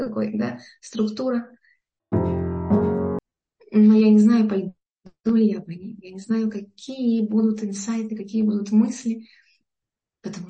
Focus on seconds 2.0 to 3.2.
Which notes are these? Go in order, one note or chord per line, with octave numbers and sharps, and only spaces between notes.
F2 C3 D#3
F#2 C#3 F#3 A#3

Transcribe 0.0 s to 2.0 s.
какой, да, структура.